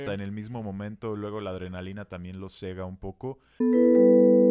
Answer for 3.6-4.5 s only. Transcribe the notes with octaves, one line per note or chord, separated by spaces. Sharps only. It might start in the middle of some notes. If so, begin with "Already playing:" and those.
Already playing: B3 A4
E4 B4
G3 B4
G3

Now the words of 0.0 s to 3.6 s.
hasta en el mismo momento luego la adrenalina también los cega un poco,